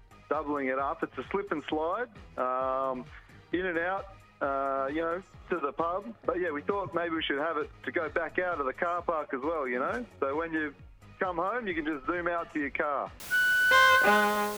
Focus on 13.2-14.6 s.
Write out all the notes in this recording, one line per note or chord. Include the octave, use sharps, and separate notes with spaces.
F#6
C5
G#3